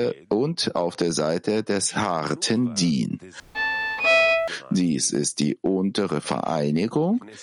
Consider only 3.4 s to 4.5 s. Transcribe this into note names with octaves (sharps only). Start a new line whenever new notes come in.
A5
E5 D#7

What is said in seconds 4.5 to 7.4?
Dies ist die untere Vereinigung,